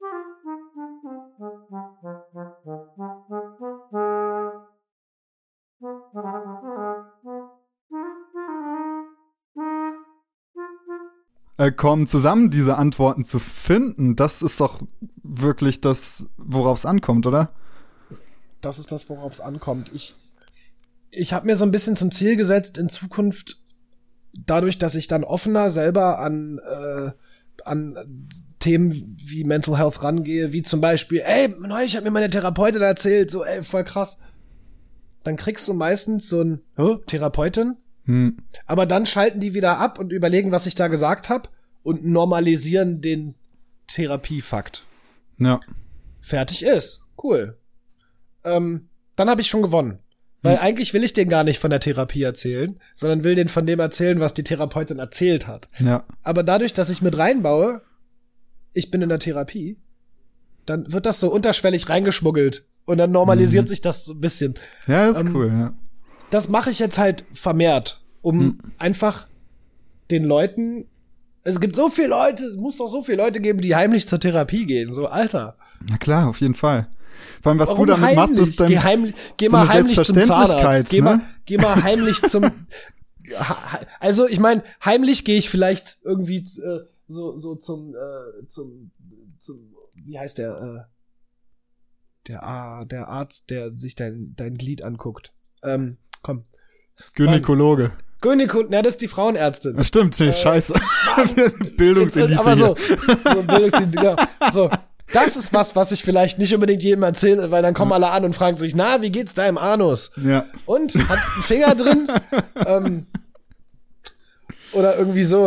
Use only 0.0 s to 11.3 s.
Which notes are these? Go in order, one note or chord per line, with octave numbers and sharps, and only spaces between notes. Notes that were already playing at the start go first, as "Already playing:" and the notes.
G4
F4
D#4
D4
D4
C4
G#3
G3
F3
F3
D#3
G3
G#3
B3
G#3
B3
G#3
G3
G#3
G3
C4
B3
G#3
B3
D#4
F4
F4
D#4
D4
D#4
D4
D#4
F4
F4